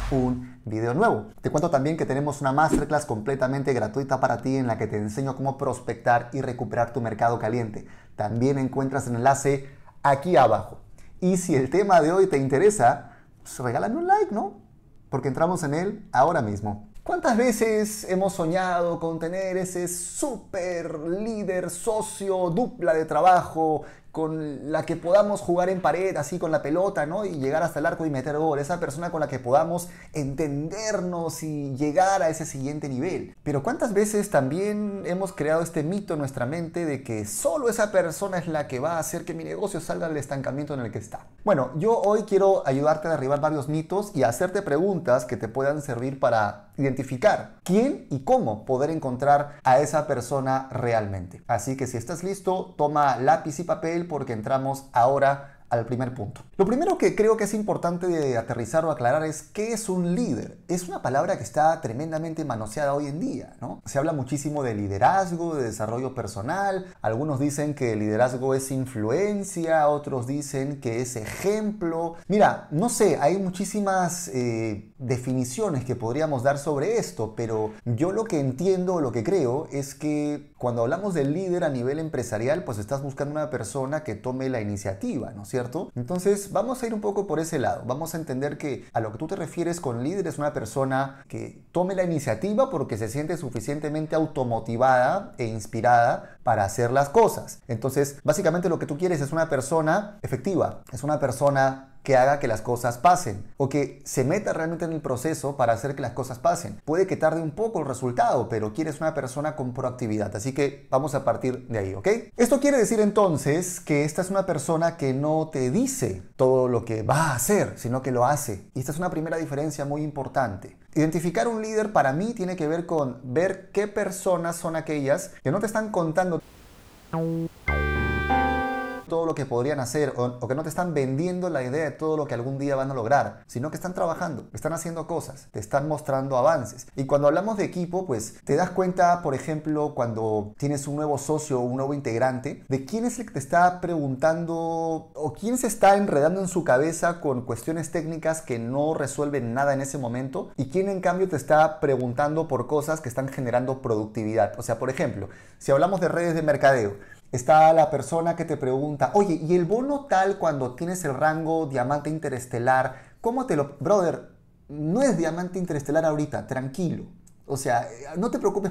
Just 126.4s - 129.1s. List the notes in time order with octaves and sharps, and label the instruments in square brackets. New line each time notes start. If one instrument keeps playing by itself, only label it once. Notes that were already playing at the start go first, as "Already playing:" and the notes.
[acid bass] E3
[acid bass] D2 [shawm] G4 [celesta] C7
[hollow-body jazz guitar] G2 A#2
[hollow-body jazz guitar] B3 C4 A4 [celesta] G5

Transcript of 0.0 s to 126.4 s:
un video nuevo. Te cuento también que tenemos una masterclass completamente gratuita para ti en la que te enseño cómo prospectar y recuperar tu mercado caliente. También encuentras el enlace aquí abajo. Y si el tema de hoy te interesa, pues regálame un like, ¿no? Porque entramos en él ahora mismo. ¿Cuántas veces hemos soñado con tener ese super líder, socio, dupla de trabajo con la que podamos jugar en pared, así con la pelota, ¿no? Y llegar hasta el arco y meter gol. Esa persona con la que podamos entendernos y llegar a ese siguiente nivel. Pero ¿cuántas veces también hemos creado este mito en nuestra mente de que solo esa persona es la que va a hacer que mi negocio salga del estancamiento en el que está? Bueno, yo hoy quiero ayudarte a derribar varios mitos y hacerte preguntas que te puedan servir para identificar quién y cómo poder encontrar a esa persona realmente. Así que si estás listo, toma lápiz y papel porque entramos ahora al primer punto. Lo primero que creo que es importante de aterrizar o aclarar es qué es un líder. Es una palabra que está tremendamente manoseada hoy en día, ¿no? Se habla muchísimo de liderazgo, de desarrollo personal. Algunos dicen que el liderazgo es influencia, otros dicen que es ejemplo. Mira, no sé, hay muchísimas eh, definiciones que podríamos dar sobre esto, pero yo lo que entiendo, lo que creo, es que cuando hablamos del líder a nivel empresarial, pues estás buscando una persona que tome la iniciativa, ¿no es cierto? Entonces vamos a ir un poco por ese lado. Vamos a entender que a lo que tú te refieres con líder es una persona que tome la iniciativa porque se siente suficientemente automotivada e inspirada para hacer las cosas. Entonces, básicamente lo que tú quieres es una persona efectiva, es una persona que haga que las cosas pasen o que se meta realmente en el proceso para hacer que las cosas pasen. Puede que tarde un poco el resultado, pero quieres una persona con proactividad. Así que vamos a partir de ahí, ¿ok? Esto quiere decir entonces que esta es una persona que no te dice todo lo que va a hacer, sino que lo hace. Y esta es una primera diferencia muy importante. Identificar un líder para mí tiene que ver con ver qué personas son aquellas que no te están contando